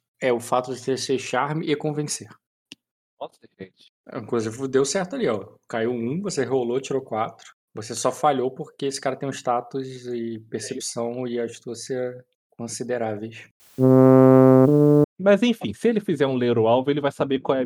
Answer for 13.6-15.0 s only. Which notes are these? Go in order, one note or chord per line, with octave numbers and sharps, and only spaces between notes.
C3
D3